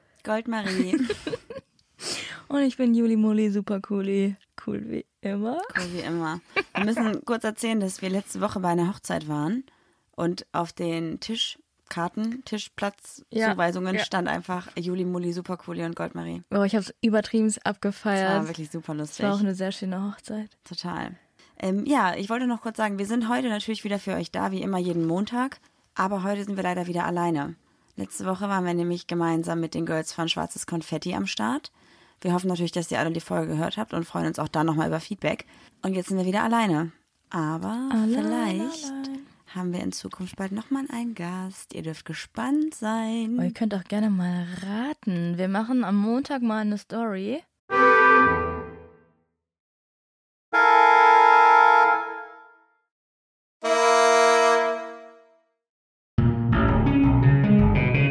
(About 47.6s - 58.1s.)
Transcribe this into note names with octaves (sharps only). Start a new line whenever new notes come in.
C4 G4 A4 B4
E2
E4 A4 A#4 F5 G#5
A#3 E4
A#2
A1
D1
C#4
B1
C#3
G#3
G1
B2
C#3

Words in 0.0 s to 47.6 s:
Goldmarie. und ich bin Juli Muli, super cooli, cool wie immer. Cool wie immer. Wir müssen kurz erzählen, dass wir letzte Woche bei einer Hochzeit waren und auf den Tischkarten, Tischplatzzuweisungen Ja, ja. stand einfach Juli, Muli, Supercooli und Goldmarie. Oh, ich habe es übertrieben Das abgefeiert. war wirklich super Es lustig. war auch eine sehr schöne Hochzeit. Total. Ähm, ja, ich wollte noch kurz sagen, wir sind heute natürlich wieder für euch da, wie immer jeden Montag. Aber heute sind wir leider wieder alleine. Letzte Woche waren wir nämlich gemeinsam mit den Girls von Schwarzes Konfetti am Start. Wir hoffen natürlich, dass ihr alle die Folge gehört habt und freuen uns auch dann nochmal über Feedback. Und jetzt sind wir wieder alleine. Aber vielleicht haben wir in Zukunft bald nochmal einen Gast. Ihr dürft gespannt sein. Oh, ihr könnt auch gerne mal raten. Wir machen am Montag mal eine Story.